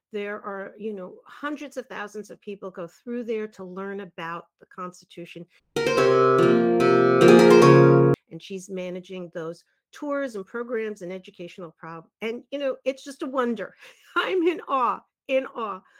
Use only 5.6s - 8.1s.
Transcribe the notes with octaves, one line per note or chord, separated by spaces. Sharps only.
A#4
C5
C3 C#5
F3 A#3
C3
F3 A#3
G#4
A#4
C5
C#3 C#5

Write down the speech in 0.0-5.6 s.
there are, you know, hundreds of thousands of people go through there to learn about the Constitution.